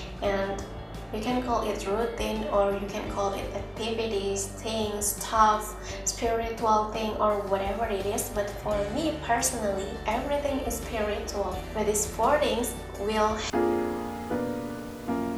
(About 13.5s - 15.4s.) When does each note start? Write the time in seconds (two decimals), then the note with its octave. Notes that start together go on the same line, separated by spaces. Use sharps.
13.53 F2 F3 A#3 D4 G#4
14.30 B2 A#3 D4 B4
15.07 F#2 F3 A#3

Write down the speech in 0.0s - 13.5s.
and you can call it routine or you can call it activities, things, stuff, spiritual thing or whatever it is. But for me personally, everything is spiritual. But these four things will